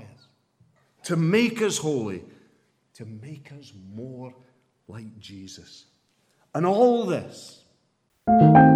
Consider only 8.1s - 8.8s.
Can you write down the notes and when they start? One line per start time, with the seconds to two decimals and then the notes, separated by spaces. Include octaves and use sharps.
8.27 A3 F5
8.41 D#3
8.55 C4 G5